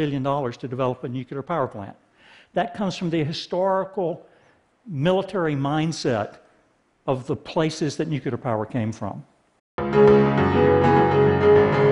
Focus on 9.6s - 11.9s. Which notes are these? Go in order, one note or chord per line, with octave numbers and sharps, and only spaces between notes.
C#2
C#3 G#3 C#4
C#2
C#3 G#3 C#4
F#2
C#3 E3 B3
F#2
C#3 E3 B3
F#2
C#3 G#3
F#2
C#3 G#3
G#1
C#3 G#3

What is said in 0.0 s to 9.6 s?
billion dollars to develop a nuclear power plant. That comes from the historical military mindset of the places that nuclear power came from.